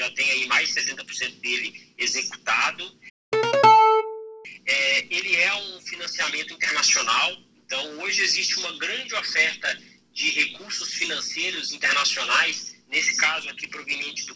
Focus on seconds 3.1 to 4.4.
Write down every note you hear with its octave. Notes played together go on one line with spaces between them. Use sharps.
A4
A#4
C#5
A4